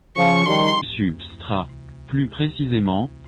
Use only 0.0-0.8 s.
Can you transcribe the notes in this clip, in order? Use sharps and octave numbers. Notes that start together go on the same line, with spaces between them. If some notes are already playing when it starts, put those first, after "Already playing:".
C#3 F3 C#6
D#3 G3 C6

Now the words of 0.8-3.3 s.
substrat. Plus précisément,